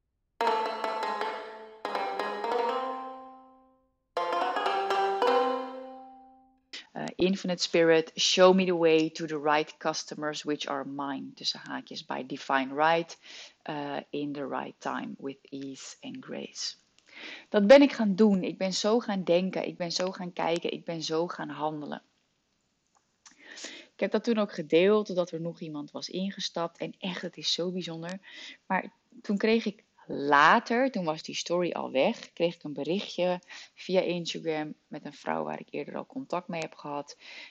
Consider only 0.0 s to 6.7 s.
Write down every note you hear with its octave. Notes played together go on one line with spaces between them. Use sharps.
A#3
A3
A3
A3
G#3
A3
G#3
G3
G#3
A#3
B3
A#3
C4
F3 F4
F4
F#3 F#4
G#4
G3 G4
G3 G4
B4
C4 C5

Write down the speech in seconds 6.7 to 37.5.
Uh, Infinite Spirit, Show Me the Way to the right customers which are mine. Tussen haakjes by Divine Right, in the right time with ease and grace. Dat ben ik gaan doen. Ik ben zo gaan denken. Ik ben zo gaan kijken. Ik ben zo gaan handelen. Ik heb dat toen ook gedeeld, dat er nog iemand was ingestapt. En echt, het is zo bijzonder. Maar toen kreeg ik later, toen was die story al weg, kreeg ik een berichtje via Instagram met een vrouw waar ik eerder al contact mee heb gehad.